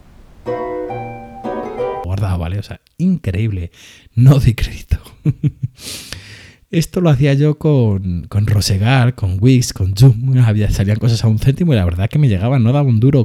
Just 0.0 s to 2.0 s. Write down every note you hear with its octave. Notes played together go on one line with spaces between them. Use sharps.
D#4 F#4 B4 D5 E5 F5
A#2 G5
B3 D#4 F#4 G4 C#5 D#5
G#4 A4
G4 G#4 A#4 B4 D#5 G5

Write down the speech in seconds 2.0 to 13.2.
guardado, ¿vale? O sea, increíble. No doy crédito. Esto lo hacía yo con, con Rosegar, con Wix, con Zoom. Había, salían cosas a un céntimo y la verdad que me llegaban, no daba un duro